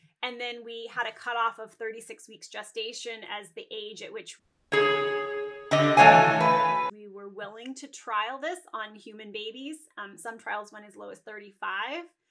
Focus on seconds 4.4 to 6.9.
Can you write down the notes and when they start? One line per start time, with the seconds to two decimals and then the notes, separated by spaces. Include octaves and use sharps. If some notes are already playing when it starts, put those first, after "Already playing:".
4.72 G#4 C#5
5.71 D3 G4 D#5
5.97 E3 A3 F#4 C#5 F5 G#5
6.40 B4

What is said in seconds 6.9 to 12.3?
we were willing to trial this on human babies. Um, some trials went as low as 35,